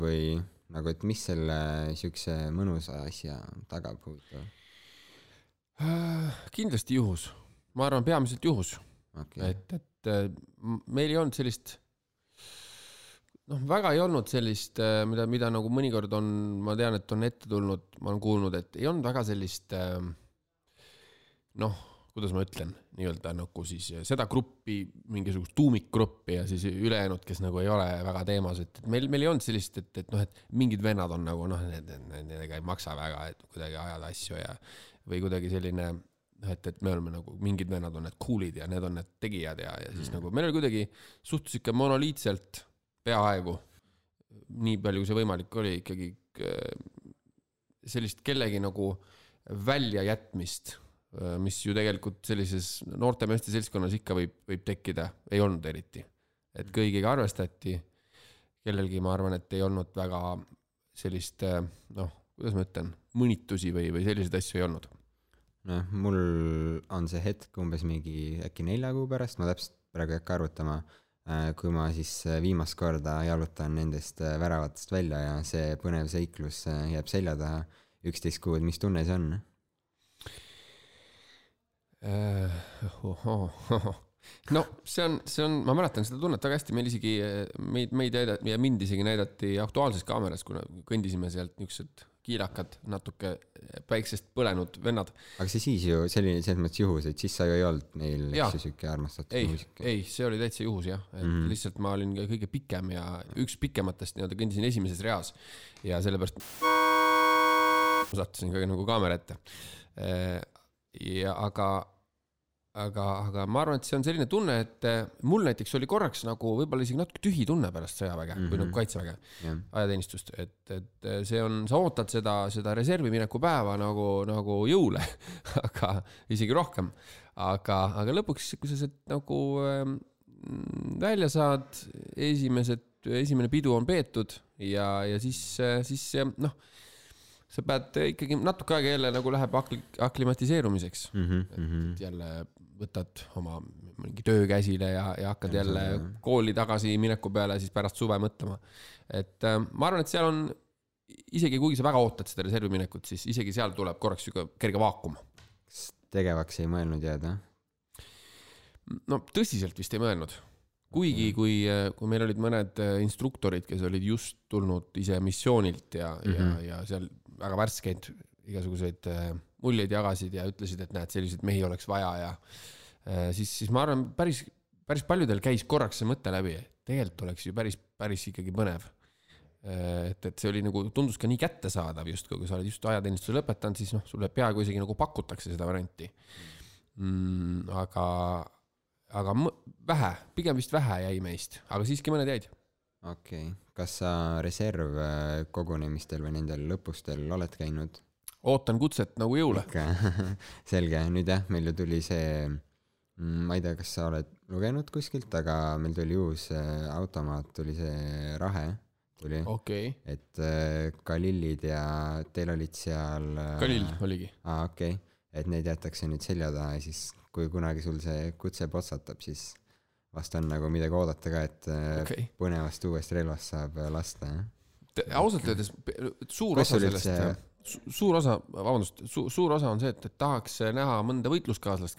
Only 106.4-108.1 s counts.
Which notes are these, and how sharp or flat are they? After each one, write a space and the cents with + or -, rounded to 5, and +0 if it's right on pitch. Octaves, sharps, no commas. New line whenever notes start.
D#4 +15 B4 +0 C#6 +0